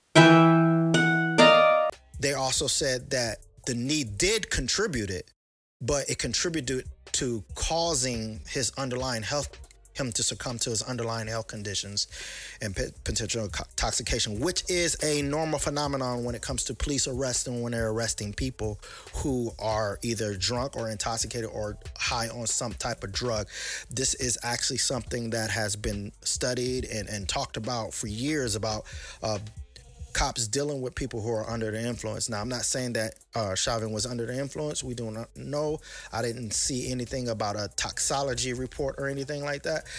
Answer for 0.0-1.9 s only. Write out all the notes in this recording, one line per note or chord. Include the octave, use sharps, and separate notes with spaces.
E3 B4 E5 G5
F#5
D5 D#5 F5 A#5